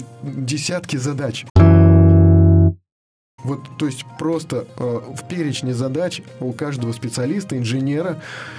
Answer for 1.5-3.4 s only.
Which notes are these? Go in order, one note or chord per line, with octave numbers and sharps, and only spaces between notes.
F#2 E3